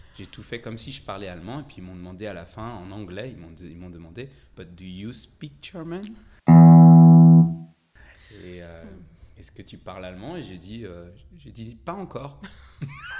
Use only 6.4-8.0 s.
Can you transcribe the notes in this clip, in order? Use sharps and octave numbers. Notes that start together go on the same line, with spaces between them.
E2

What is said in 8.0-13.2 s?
Et euh, est-ce que tu parles allemand? Et j'ai dit, euh, j'ai dit, pas encore.